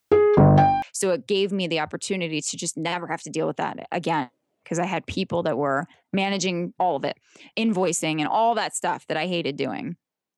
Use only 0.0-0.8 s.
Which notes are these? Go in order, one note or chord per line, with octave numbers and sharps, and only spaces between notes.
G#4
G1
G5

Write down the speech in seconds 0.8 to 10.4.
So it gave me the opportunity to just never have to deal with that again because I had people that were managing all of it, invoicing and all that stuff that I hated doing.